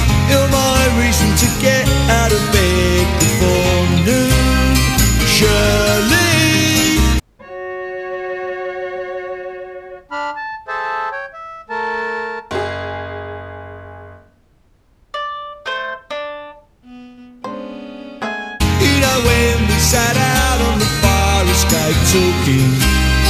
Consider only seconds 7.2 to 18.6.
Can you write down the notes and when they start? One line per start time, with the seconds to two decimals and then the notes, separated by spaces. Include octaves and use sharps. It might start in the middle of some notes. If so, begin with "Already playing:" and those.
7.42 F#4 C#5
10.11 D4 B5 F6
10.36 A5
10.68 G#4 A4 C5 E5 A5
11.12 C#5 G5
11.33 E5
11.69 A3 A#4 A5
12.51 F#1 G#4
15.14 D5
15.66 A3 C5
16.11 D4
16.85 B3
17.44 G#3 B3 C#4 D4 C5
18.22 G#3 A3 G#4 E5 F#5 G#5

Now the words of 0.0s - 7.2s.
you're my reason to get out of bed before noon. Shirley,